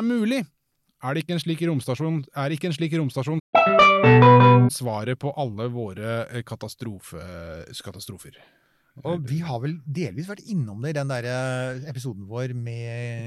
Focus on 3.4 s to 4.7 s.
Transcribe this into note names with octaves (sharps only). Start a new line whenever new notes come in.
E5
G3
D5
B2 A4
B4
G3 B4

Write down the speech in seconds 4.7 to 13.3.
svaret på alle våre eh, katastrofe, katastrofer? Og vi har vel delvis vært innom det i den der eh, episoden vår med